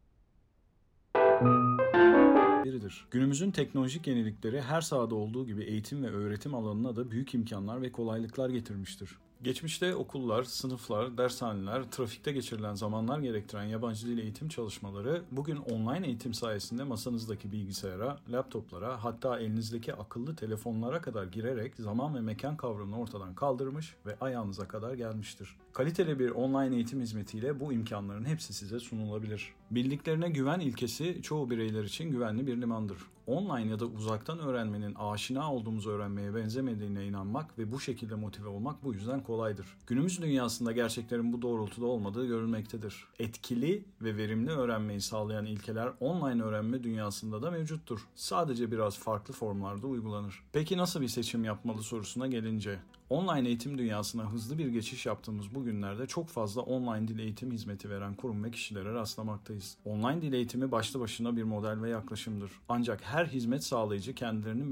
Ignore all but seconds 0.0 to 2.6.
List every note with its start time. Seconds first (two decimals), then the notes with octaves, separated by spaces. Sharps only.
1.15 G4 A4 B4 E5 G5
1.41 B2 D#6
1.79 C5
1.94 A3 F4 A5 G6 A6
2.13 C#4 D#4 B4 C#5
2.35 D4 G4 G#4 D5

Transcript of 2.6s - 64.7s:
biridir. Günümüz Günümüzün teknolojik yenilikleri her sahada olduğu gibi eğitim ve öğretim alanına da büyük imkanlar ve kolaylıklar getirmiştir. Geçmişte okullar, sınıflar, dershaneler, trafikte geçirilen zamanlar gerektiren yabancı dil eğitim çalışmaları bugün online eğitim sayesinde masanızdaki bilgisayara, laptoplara hatta elinizdeki akıllı telefonlara kadar girerek zaman ve mekan kavramını ortadan kaldırmış ve ayağınıza kadar gelmiştir. Kaliteli bir online eğitim hizmetiyle bu imkanların hepsi size sunulabilir. Bildiklerine güven ilkesi çoğu bireyler için güvenli bir limandır. Online ya da uzaktan öğrenmenin aşina olduğumuz öğrenmeye benzemediğine inanmak ve bu şekilde motive olmak bu yüzden kolaydır. Günümüz dünyasında gerçeklerin bu doğrultuda olmadığı görülmektedir. Etkili ve verimli öğrenmeyi sağlayan ilkeler online öğrenme dünyasında da mevcuttur. Sadece biraz farklı formlarda uygulanır. Peki nasıl bir seçim yapmalı sorusuna gelince, Online eğitim dünyasına hızlı bir geçiş yaptığımız bu günlerde çok fazla online dil eğitim hizmeti veren kurum ve kişilere rastlamaktayız. Online dil eğitimi başlı başına bir model ve yaklaşımdır. Ancak her hizmet sağlayıcı kendilerinin